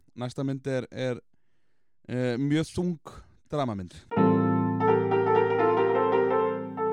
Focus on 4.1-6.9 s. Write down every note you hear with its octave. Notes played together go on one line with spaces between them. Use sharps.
A#4
A2 E3 G3 C4 F4 A4
A4
G4 A#4
G4 A#4
A4
G4 A#4
A#4
F4 A4
G4 A#4
A#4
A4 C5
G4 A#4
A4 C5
A4